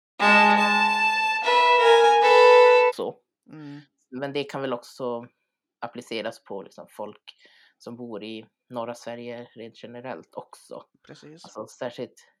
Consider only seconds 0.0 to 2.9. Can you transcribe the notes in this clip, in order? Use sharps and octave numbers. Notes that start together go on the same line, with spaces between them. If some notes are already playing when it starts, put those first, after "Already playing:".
G#3 A5
A5
B4 E5
A#4 G#5
A4 B4